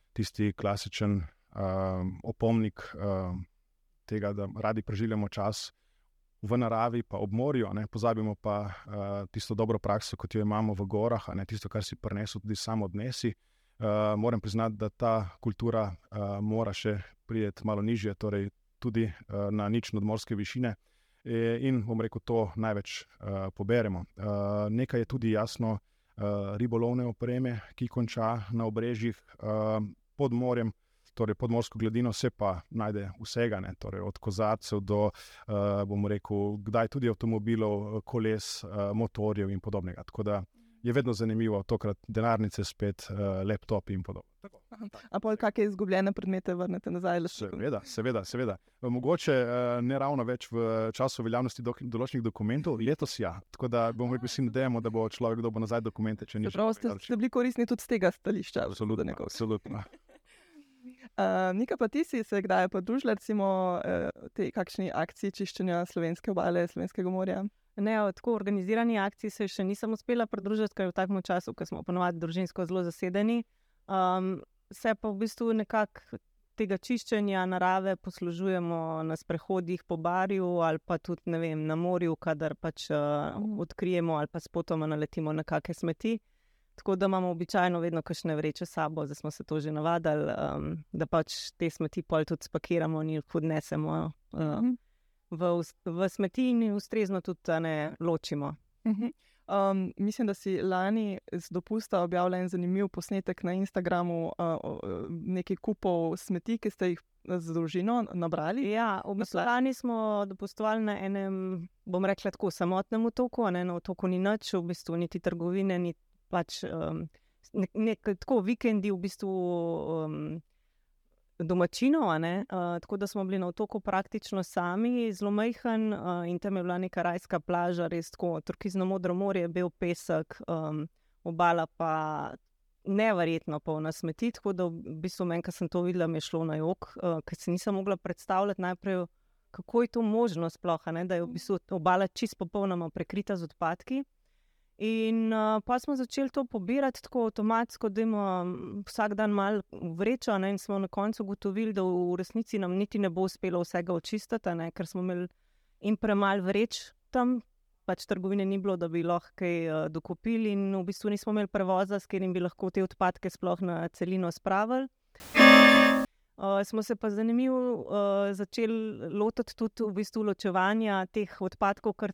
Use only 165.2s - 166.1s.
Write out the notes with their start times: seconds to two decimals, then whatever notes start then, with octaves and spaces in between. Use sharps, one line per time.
165.36 A3 C4 D#4 C#5 D5 A6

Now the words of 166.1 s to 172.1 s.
Uh, smo se pa zanimivo uh, začeli lotiti tudi v bistvu ločevanja teh odpadkov, kar